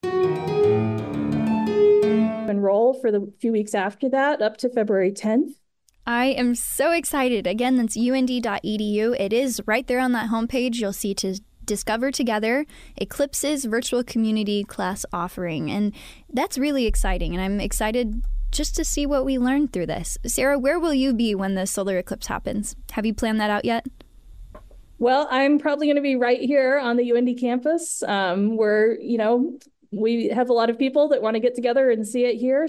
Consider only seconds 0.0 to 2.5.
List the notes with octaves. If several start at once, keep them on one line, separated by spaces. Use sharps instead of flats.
F#4
D#3
G5
G#4
A2
D2
D2
A3
A5
G#4
A3